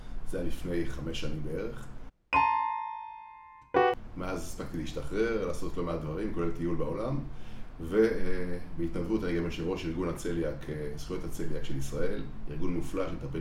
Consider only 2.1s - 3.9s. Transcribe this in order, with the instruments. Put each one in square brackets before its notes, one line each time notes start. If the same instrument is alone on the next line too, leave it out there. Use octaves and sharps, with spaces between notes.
[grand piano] A5 A#5 C6 D#7
F#4 G4 B4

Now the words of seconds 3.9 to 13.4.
מאז הספקתי להשתחרר, לעשות לא מעט דברים, כולל טיול בעולם. ובהתנדבות אני גם יושב ראש ארגון הצליאק, אה, זכויות הצליאק של ישראל, ארגון מופלא שמטפל